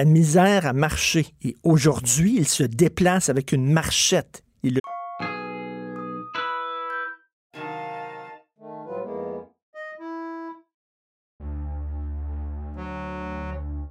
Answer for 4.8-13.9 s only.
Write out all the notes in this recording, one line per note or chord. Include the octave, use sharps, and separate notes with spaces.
F5 C#6
B1 G#4 G#5
D#6
E4 B4
G6
C3 D#3 F#3 D#4 A#4 D#5 F5 A5
D#3 A3
A2 F#3 G3 F4 B4
F2 G#3 A#3 B3 E4
D#5
E4
D2
F#3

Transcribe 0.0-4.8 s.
la misère à marcher. Et aujourd'hui, il se déplace avec une marchette. Il